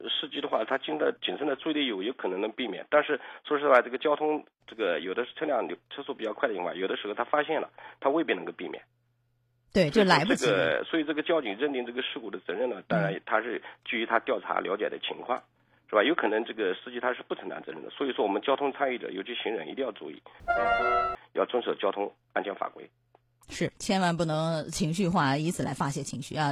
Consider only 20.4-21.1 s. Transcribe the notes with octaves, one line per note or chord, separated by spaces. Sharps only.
F5
E3 G3 A#3
F5
B2 E5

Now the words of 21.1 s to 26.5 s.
要遵守交通安全法规。是，千万不能情绪化，以此来发泄情绪啊！